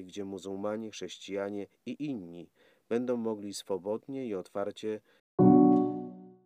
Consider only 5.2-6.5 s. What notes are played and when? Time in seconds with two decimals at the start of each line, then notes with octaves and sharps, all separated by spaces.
5.39 B2 F#3 D4 F#4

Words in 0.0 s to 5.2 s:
gdzie muzułmanie, chrześcijanie i inni będą mogli swobodnie i otwarcie